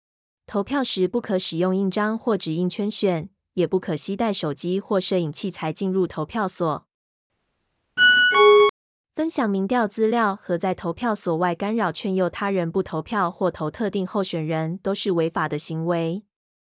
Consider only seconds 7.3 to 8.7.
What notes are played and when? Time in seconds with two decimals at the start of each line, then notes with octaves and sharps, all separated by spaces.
7.99 F#6
8.33 G#4 C#6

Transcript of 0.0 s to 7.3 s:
投票时不可使用印章或指印圈选，也不可携带手机或摄影器材进入投票所。